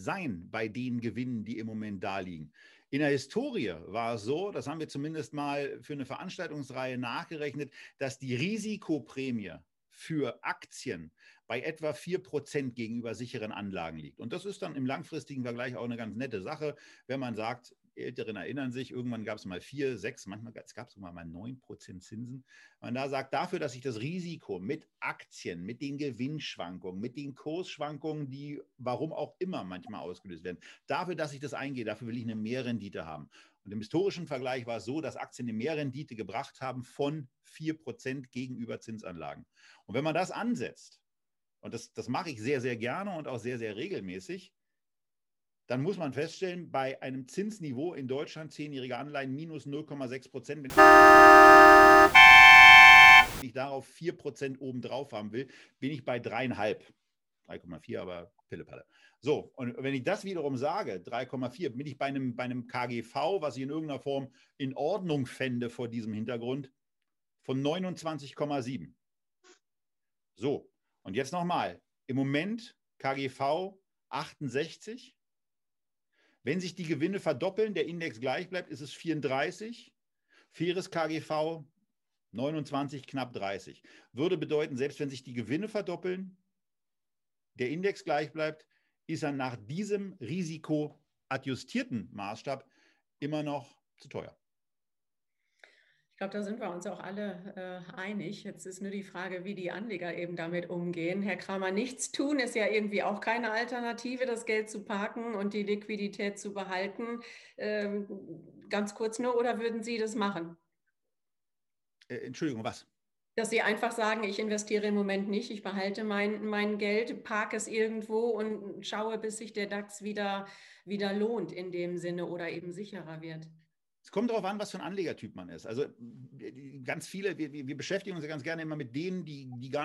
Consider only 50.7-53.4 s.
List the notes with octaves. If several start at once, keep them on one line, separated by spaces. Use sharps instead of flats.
D#4 F4 G4
F#5 G5 A5 C6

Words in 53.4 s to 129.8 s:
ich darauf 4 Prozent obendrauf haben will, bin ich bei dreieinhalb. 3,4, aber Pillepalle. So, und wenn ich das wiederum sage, 3,4, bin ich bei einem, bei einem KGV, was ich in irgendeiner Form in Ordnung fände vor diesem Hintergrund, von 29,7. So, und jetzt nochmal. Im Moment KGV 68. Wenn sich die Gewinne verdoppeln, der Index gleich bleibt, ist es 34. Faires KGV 29, knapp 30. Würde bedeuten, selbst wenn sich die Gewinne verdoppeln, der Index gleich bleibt, ist er nach diesem risikoadjustierten Maßstab immer noch zu teuer. Ich glaube, da sind wir uns auch alle äh, einig. Jetzt ist nur die Frage, wie die Anleger eben damit umgehen. Herr Kramer, nichts tun ist ja irgendwie auch keine Alternative, das Geld zu parken und die Liquidität zu behalten. Ähm, ganz kurz nur, oder würden Sie das machen? Äh, Entschuldigung, was? Dass Sie einfach sagen, ich investiere im Moment nicht, ich behalte mein, mein Geld, parke es irgendwo und schaue, bis sich der DAX wieder, wieder lohnt in dem Sinne oder eben sicherer wird. Es kommt darauf an, was für ein Anlegertyp man ist. Also ganz viele, wir, wir beschäftigen uns ja ganz gerne immer mit denen, die, die gar